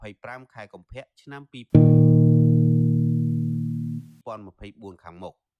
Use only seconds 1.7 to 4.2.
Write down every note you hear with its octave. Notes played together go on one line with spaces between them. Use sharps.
A#2 D#3